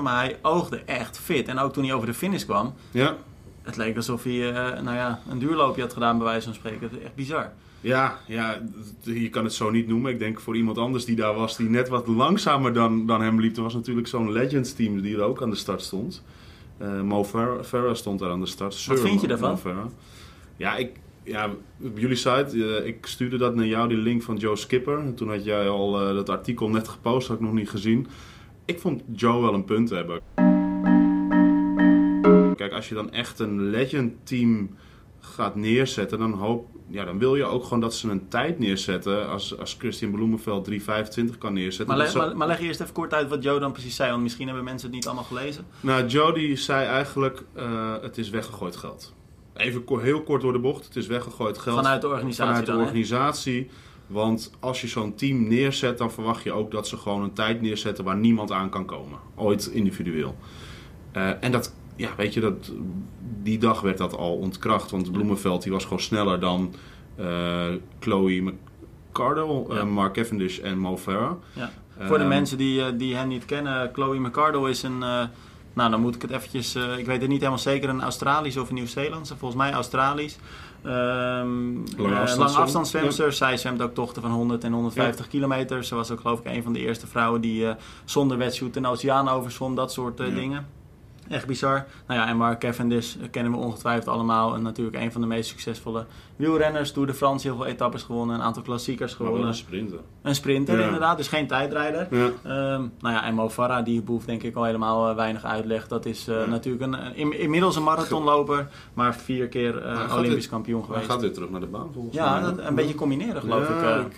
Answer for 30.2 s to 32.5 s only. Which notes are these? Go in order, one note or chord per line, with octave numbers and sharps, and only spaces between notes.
F#3 B3 D4
F#3 B3 D4
F#3 B3 D4
F#3 B3 D4
F#3 C#4 E4 G#4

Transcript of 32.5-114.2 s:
Kijk, als je dan echt een Legend team gaat neerzetten, dan, hoop, ja, dan wil je ook gewoon dat ze een tijd neerzetten. Als, als Christian Bloemenveld 3,25 kan neerzetten. Maar, leg, maar, leg eerst even kort uit wat Joe dan precies zei, want misschien hebben mensen het niet allemaal gelezen. Nou, Joe die zei eigenlijk, uh, het is weggegooid geld. Even heel kort door de bocht, het is weggegooid geld. Vanuit de organisatie Vanuit de dan, organisatie. Want als je zo'n team neerzet, dan verwacht je ook dat ze gewoon een tijd neerzetten waar niemand aan kan komen. Ooit individueel. Uh, en dat ja, weet je, dat, die dag werd dat al ontkracht. Want Bloemenveld die was gewoon sneller dan uh, Chloe McCardle, uh, Mark Cavendish en Mo Farah. Ja. Voor de mensen die, die hen niet kennen, Chloe McCardle is een... Uh, nou, dan moet ik het eventjes... ik weet het niet helemaal zeker, een Australisch of een Nieuw-Zeelandse. Volgens mij Australisch. Um, lange afstandszwemster. Ja. Zij zwemt ook tochten van 100 en 150 ja. kilometer. Ze was ook geloof ik een van de eerste vrouwen die zonder wetsuit een oceaan overzwom. Dat soort ja. dingen. Echt bizar. Nou ja, en Mark Cavendish kennen we ongetwijfeld allemaal. En natuurlijk een van de meest succesvolle wielrenners. Door de Frans heel veel etappes gewonnen. Een aantal klassiekers gewonnen. een sprinter. Een sprinter ja. inderdaad, dus geen tijdrijder. Ja. Um, nou ja, en Mo Farah, die behoeft denk ik al helemaal uh, weinig uitleg. Dat is uh, ja. natuurlijk een, in, inmiddels een marathonloper. Maar vier keer uh, Olympisch dit, kampioen geweest. Hij gaat weer terug naar de baan volgens ja, mij. Dat, een beetje combineren geloof ik.